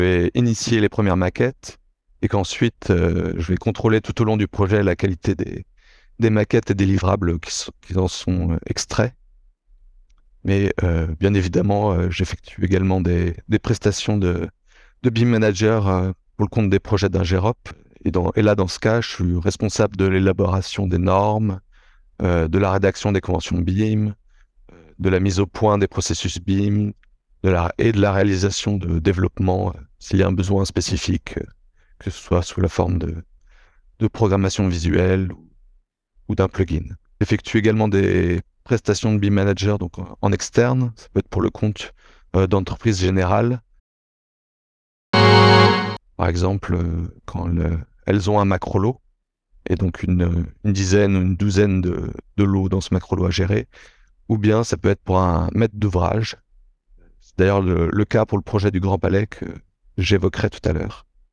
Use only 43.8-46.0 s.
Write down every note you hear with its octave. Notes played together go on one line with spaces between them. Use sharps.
G#2 F#3 A#3 C#5 C6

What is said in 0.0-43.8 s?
vais initier les premières maquettes et qu'ensuite euh, je vais contrôler tout au long du projet la qualité des, des maquettes et des livrables qui, qui en sont extraits. Mais bien évidemment, j'effectue également des, prestations de, de BIM manager pour le compte des projets d'Ingérop. Et, et là, dans ce cas, je suis responsable de l'élaboration des normes, de la rédaction des conventions BIM, de la mise au point des processus BIM, et de la réalisation de développement s'il y a un besoin spécifique, que ce soit sous la forme de, programmation visuelle ou, d'un plugin. J'effectue également des prestations de BIM Manager en externe, ça peut être pour le compte euh, d'entreprises générales,